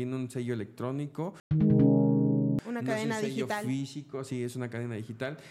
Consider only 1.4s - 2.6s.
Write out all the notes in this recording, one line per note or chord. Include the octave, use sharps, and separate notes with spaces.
D#3
G#3
C3
C#4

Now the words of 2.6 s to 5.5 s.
Una no cadena es un sello digital. físico, sí, es una cadena digital.